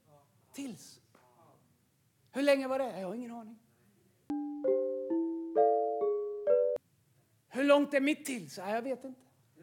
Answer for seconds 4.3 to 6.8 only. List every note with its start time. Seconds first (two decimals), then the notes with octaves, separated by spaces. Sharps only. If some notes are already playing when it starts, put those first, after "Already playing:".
Already playing: D4
4.64 G4 C5
5.10 E4
5.56 A4 D5 F5
6.01 G#4
6.47 B4 D5